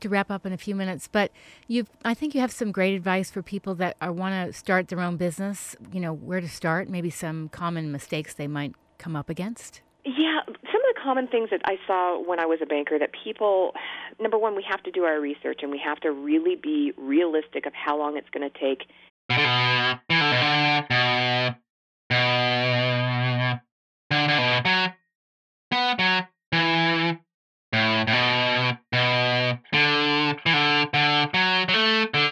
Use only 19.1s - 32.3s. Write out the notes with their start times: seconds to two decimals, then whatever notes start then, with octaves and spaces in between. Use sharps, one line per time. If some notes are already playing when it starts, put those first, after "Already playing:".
19.30 B2
19.38 D3
19.45 B2
20.10 E3
20.21 D3
20.31 B2
20.41 D3
20.91 B2
22.11 B2
24.11 D3
24.28 D3
24.38 B2
24.65 F#3
25.72 B3
25.99 F#3
26.53 E3
27.73 A2
28.07 A2
28.13 B2
28.93 B2
29.73 D3
30.46 E3
30.53 D3
30.94 D3
31.34 F#3
31.69 F#3
31.74 A3
32.14 D3